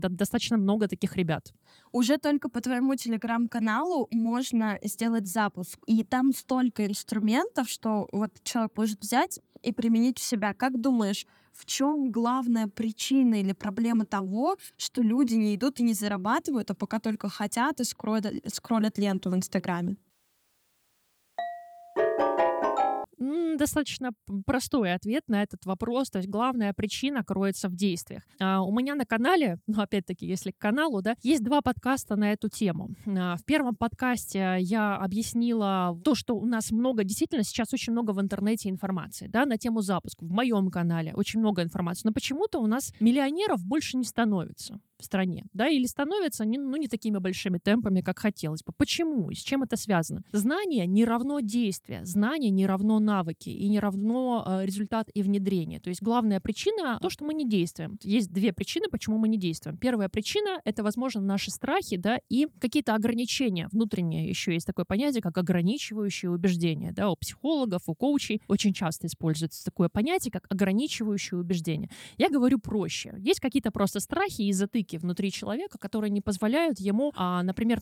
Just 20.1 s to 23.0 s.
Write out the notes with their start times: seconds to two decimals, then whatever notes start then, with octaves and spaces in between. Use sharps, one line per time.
21.38 F5
21.96 E4 F#4 G#4 A4 D5 E5
22.18 D4 F4 C#5 D5 A#5 D6
22.37 F4 C5 D5 E5 G#5 B5
22.62 C#4 E4 G#4 D#5 A#5 C6
22.77 D5 G5 G#5 E6